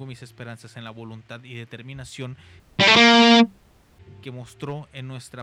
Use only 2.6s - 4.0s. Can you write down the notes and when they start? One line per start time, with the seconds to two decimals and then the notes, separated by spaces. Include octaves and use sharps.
2.80 G3
2.87 A3
2.96 A#3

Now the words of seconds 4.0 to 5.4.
que mostró en nuestra